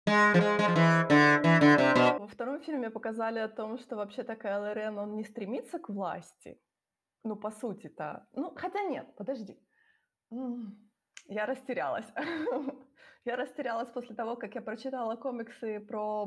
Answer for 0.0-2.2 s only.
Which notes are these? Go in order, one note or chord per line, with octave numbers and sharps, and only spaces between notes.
G#3
F3
G#3
G#3
F3
E3
D3
E3
D3
C3
B2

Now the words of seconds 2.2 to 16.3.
во втором фильме показали о том, что вообще-то Кайло Рен, он не стремится к власти. Ну, по сути-то. Ну, хотя нет, подожди. Я растерялась. я растерялась после того, как я прочитала комиксы про